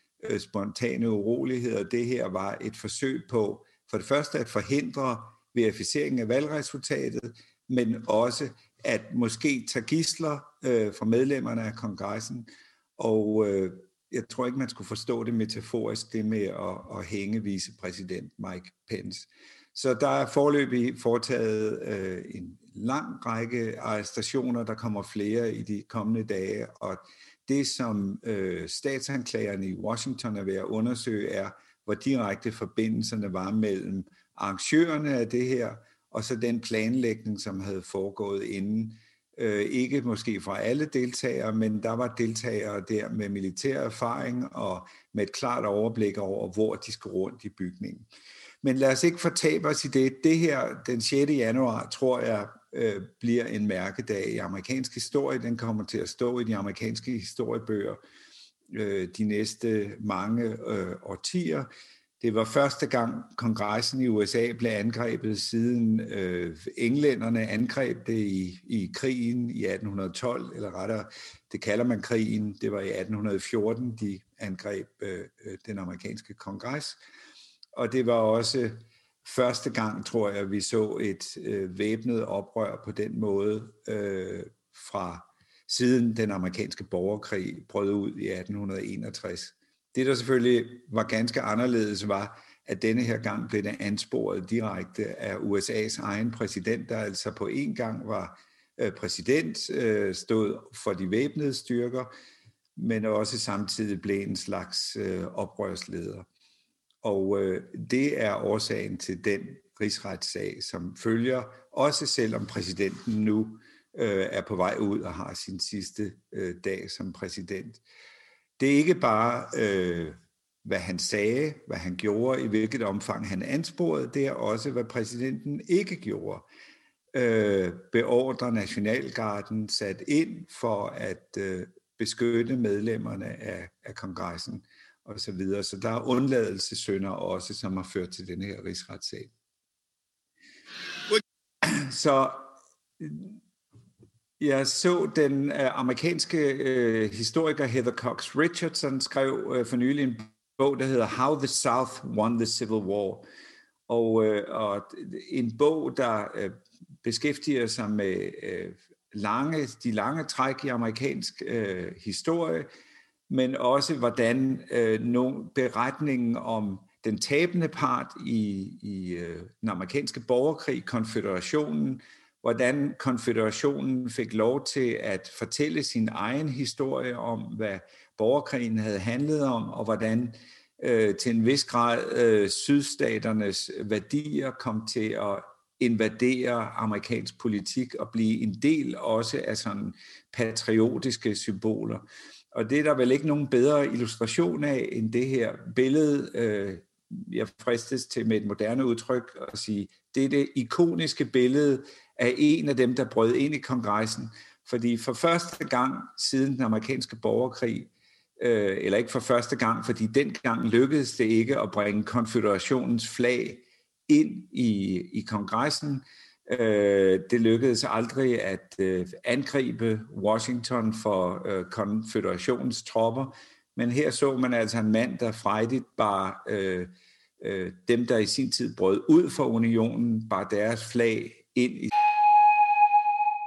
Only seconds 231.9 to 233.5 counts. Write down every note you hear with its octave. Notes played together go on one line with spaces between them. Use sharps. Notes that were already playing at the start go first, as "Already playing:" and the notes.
G#5